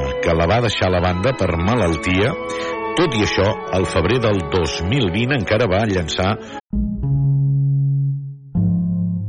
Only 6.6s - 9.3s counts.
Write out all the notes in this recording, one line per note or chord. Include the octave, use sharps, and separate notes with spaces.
A#1 G#3
C#3
G#2 F3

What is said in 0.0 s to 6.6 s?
que la va deixar la banda per malaltia. Tot i això, al febrer del 2020 encara va llançar